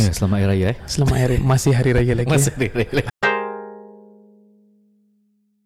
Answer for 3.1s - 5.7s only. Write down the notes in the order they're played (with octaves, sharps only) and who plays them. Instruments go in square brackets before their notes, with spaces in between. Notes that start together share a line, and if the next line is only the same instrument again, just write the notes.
[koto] G#3 G4 A#4 C5 F5 G5